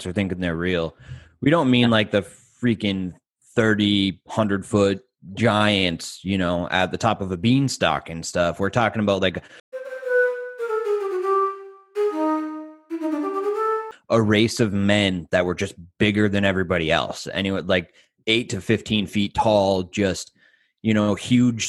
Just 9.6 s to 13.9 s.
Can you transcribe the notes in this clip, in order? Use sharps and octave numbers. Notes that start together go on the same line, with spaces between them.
C5
C#5
C5
B4
A#4
A4
G#4
G4
F#4
G4
G#4
D#4
E4
D#4
D4
G4
G4
G#4
A4